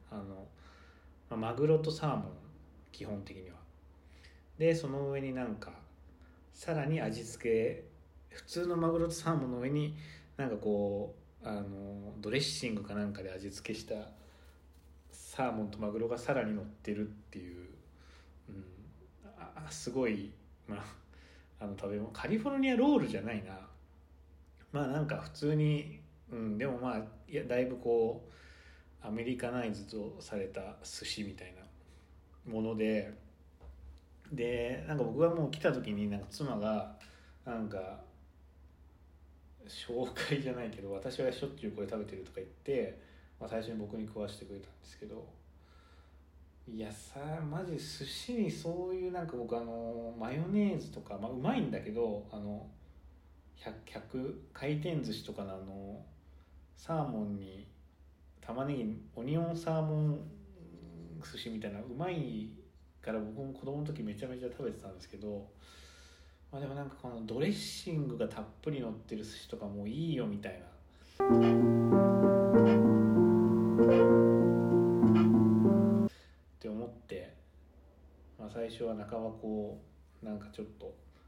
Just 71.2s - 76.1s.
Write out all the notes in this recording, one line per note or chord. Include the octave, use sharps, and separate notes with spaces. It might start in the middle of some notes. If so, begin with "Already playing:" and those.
Already playing: G4
A#2
A#2
G3
G3
A2 A#4
A2
F3
F3
A#2 A#4
C5
A#4
A#2
F3
F3
A2
A2
G3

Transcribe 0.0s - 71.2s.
あの、まあ、マグロとサーモン基本的には。でその上になんかさらに味付け普通のマグロとサーモンの上になんかこうあのドレッシングかなんかで味付けしたサーモンとマグロがさらに乗ってるっていう、うん、あすごいまああの食べ物カリフォルニアロールじゃないな。まあなんか普通に、うん、でもまあいやだいぶこうアメリカナイズとされた寿司みたいなもので。でなんか僕がもう来た時になんか妻がなんか紹介じゃないけど私はしょっちゅうこれ食べてるとか言って、まあ、最初に僕に食わしてくれたんですけど。いやさマジ寿司にそういうなんか僕あのマヨネーズとか、まあ、うまいんだけどあの 100, 回転寿司とかのあの サーモンに玉ねぎオニオンサーモン寿司みたいなうまいから僕も子供の時めちゃめちゃ食べてたんですけどまあでもなんかこのドレッシングがたっぷり乗ってる寿司とかもういいよみたいなっ